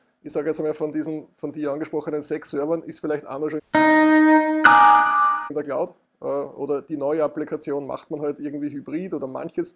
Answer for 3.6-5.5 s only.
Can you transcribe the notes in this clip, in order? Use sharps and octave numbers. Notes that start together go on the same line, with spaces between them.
D#4
G#5 A#5 D6 D#6 F#6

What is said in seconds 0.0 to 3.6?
ich sage jetzt einmal von diesen von dir angesprochenen sechs Servern ist vielleicht einer schon